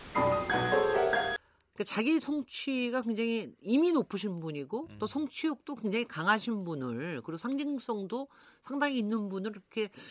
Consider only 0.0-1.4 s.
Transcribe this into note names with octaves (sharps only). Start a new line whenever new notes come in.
B1 F2 D5 B5 D#6 C7
D#6
B1 B4 F#5 G#6
G#4 A4 C5 C#5
G4 A#4 E5 F#5
F5 G#6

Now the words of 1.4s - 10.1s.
그러니까 자기 성취가 굉장히 이미 높으신 분이고 음. 또 성취욕도 굉장히 강하신 분을 그리고 상징성도 상당히 있는 분을 이렇게